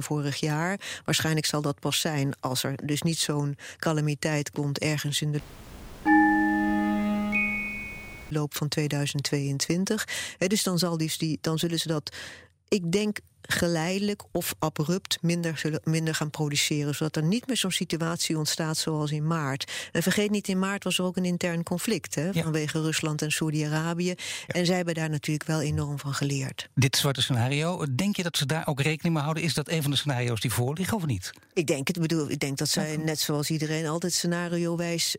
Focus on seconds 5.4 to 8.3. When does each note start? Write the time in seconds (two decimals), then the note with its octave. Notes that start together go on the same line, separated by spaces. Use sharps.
6.06 G#3 D#4 G#5 A6
7.32 C#7 D#7